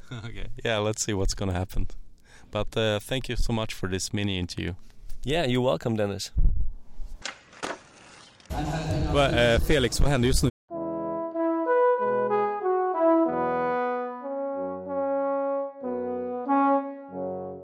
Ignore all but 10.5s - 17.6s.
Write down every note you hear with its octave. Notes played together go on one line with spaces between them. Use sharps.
E2 C#3 G#3 E4
E4
B4
B2 G#3 B4
G#4
F#4
E4
E2 B2 F#3 B3
C#4
F#2 F#3
C#4
F#2 F#3 B3
C#4
F#2 C#3 F#3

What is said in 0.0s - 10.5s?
okay. Yeah, let's see what's gonna happen. But uh, thank you so much for this mini interview. Yeah, you're welcome, Dennis. Va, eh, Felix, vad händer just nu?